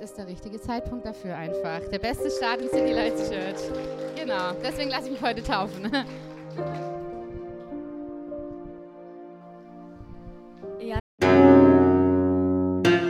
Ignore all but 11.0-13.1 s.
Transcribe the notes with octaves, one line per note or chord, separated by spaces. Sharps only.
F#2 C3 D#3 F#3 G#3 C#4
F3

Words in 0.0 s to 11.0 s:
ist der richtige Zeitpunkt dafür einfach. Der beste Start in City Lights Church. Genau, deswegen lasse ich mich heute taufen. Ja,